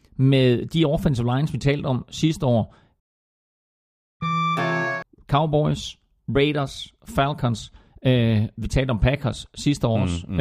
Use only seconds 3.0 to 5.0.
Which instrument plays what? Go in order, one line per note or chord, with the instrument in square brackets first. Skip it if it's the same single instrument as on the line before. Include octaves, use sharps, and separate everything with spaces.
[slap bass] E3 [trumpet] D6
[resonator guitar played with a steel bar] C3 A3 F4 [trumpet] C#5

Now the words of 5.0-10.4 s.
Cowboys, Raiders, Falcons. Øh, vi talte om Packers sidste år, mm, mm.